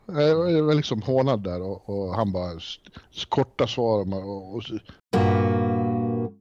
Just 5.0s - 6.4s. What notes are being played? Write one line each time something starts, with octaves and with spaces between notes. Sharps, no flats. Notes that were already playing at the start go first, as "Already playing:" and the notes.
G2 A#2 A#3 F#4 B4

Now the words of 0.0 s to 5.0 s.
Jag var liksom hånad där och, och han bara korta svar och, och,